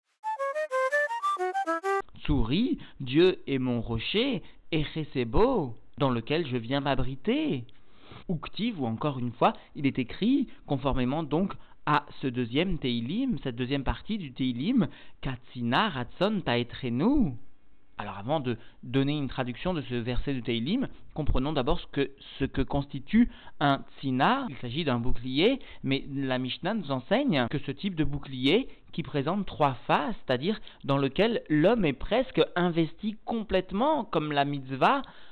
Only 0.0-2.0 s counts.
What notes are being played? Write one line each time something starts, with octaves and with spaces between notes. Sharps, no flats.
A5
C#5
D#5
C5
D5
A#5
D6
F#4
G5
E4
G4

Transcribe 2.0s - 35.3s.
Tsuri, Dieu est mon rocher, et Resebo, dans lequel je viens m'abriter. Ou encore une fois, il est écrit, conformément donc à ce deuxième Teilim, cette deuxième partie du Teilim, Katsina Ratson Taetrenu. Alors avant de donner une traduction de ce verset de Teilim, comprenons d'abord ce que, ce que constitue un tsina. Il s'agit d'un bouclier, mais la Mishnah nous enseigne que ce type de bouclier qui présente trois faces, c'est-à-dire dans lequel l'homme est presque investi complètement, comme la mitzvah,